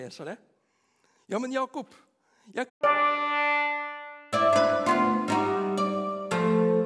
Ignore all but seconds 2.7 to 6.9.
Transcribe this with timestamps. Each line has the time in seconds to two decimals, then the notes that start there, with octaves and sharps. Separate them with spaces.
2.84 D4 D5
4.33 E4 D5
4.53 D4 B4
4.86 D2 B3 F4
5.28 G3 D#4 F#4
5.77 D5
6.31 F3 A3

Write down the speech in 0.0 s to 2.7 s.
leser det. Ja, men Jakob, jeg